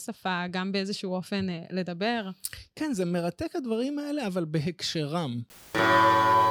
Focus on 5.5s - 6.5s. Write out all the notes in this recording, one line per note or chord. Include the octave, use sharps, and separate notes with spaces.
F#2 A2